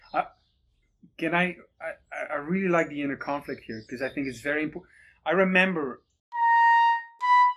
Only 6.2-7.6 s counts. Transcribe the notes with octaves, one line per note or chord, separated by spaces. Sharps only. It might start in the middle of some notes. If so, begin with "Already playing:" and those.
A#5
B5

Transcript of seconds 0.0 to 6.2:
Uh, can I? I, I really like the inner conflict here because I think it's very important. I remember